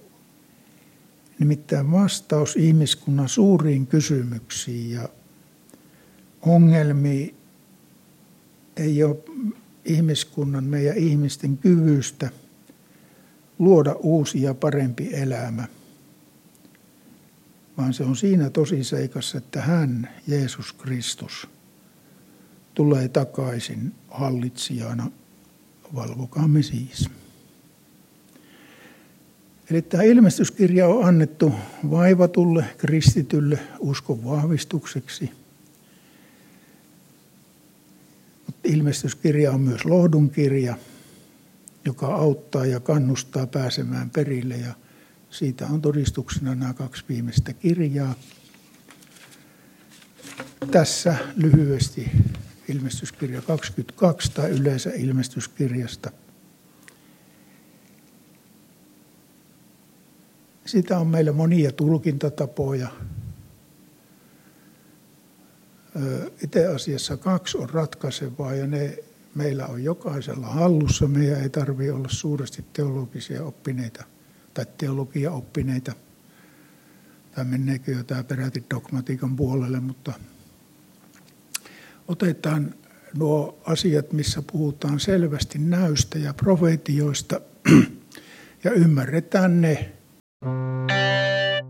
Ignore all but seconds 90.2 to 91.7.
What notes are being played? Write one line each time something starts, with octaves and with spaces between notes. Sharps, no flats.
C3
D5 G5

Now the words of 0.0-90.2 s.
Nimittäin vastaus ihmiskunnan suuriin kysymyksiin ja ongelmiin ei ole ihmiskunnan, meidän ihmisten kyvystä luoda uusi ja parempi elämä, vaan se on siinä tosiseikassa, että hän, Jeesus Kristus, tulee takaisin hallitsijana. Valvokaamme siis. Eli tämä ilmestyskirja on annettu vaivatulle kristitylle uskon vahvistukseksi– ilmestyskirja on myös lohdun kirja, joka auttaa ja kannustaa pääsemään perille ja siitä on todistuksena nämä kaksi viimeistä kirjaa. Tässä lyhyesti ilmestyskirja 22 tai yleensä ilmestyskirjasta. Sitä on meillä monia tulkintatapoja itse asiassa kaksi on ratkaisevaa ja ne meillä on jokaisella hallussa. Meidän ei tarvitse olla suuresti teologisia oppineita tai teologia-oppineita. Tai menneekö jo tämä peräti dogmatiikan puolelle, mutta otetaan nuo asiat, missä puhutaan selvästi näystä ja profeetioista ja ymmärretään ne